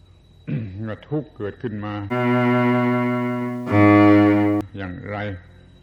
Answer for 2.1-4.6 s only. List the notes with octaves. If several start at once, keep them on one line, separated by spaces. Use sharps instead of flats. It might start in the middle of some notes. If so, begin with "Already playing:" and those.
Already playing: B2
G#2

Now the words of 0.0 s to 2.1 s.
ว่าทุกเกิดขึ้นมา